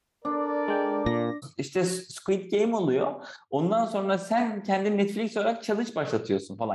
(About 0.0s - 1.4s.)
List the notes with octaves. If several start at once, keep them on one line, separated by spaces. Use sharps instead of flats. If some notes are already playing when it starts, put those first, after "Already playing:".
D4 A4 A#4 D5
G#3 G5
A#2 A#6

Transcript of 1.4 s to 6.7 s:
işte Squid Game oluyor. Ondan sonra sen kendin Netflix olarak challenge başlatıyorsun falan.